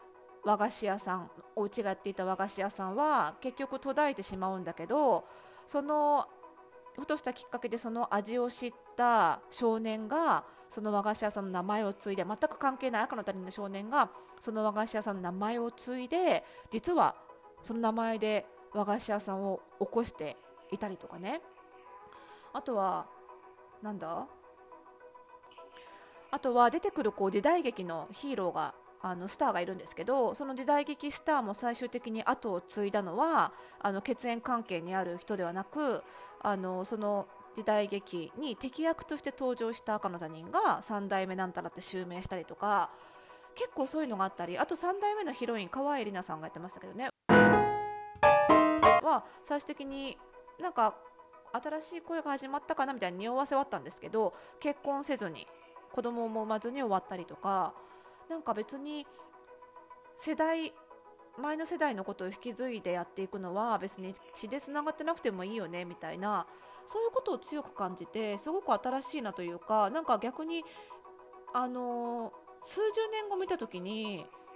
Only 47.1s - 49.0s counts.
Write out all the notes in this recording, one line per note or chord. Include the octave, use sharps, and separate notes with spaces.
A#1 G#2 E3 B3 F#6
G#4
D5 G#5 A5
D#4 E5 C6
D#5 F5 C6 C#6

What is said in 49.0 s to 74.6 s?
は最終的になんか新しい声が始まったかなみたいに匂わせはあったんですけど結婚せずに子供も産まずに終わったりとかなんか別に世代前の世代のことを引き継いでやっていくのは別に血でつながってなくてもいいよねみたいなそういうことを強く感じてすごく新しいなというかなんか逆にあの数十年後見た時に